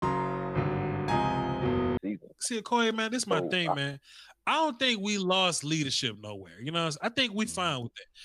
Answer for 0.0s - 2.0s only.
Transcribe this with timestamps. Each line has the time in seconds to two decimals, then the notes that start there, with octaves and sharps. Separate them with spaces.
0.02 F#1 F#2 C#3 F#3 A#5 C6
0.55 G#1 G2 D3 F#3
1.08 C#2 C3 F3 G#3 G#5 A#5
1.62 F#1 E2 B2 F#3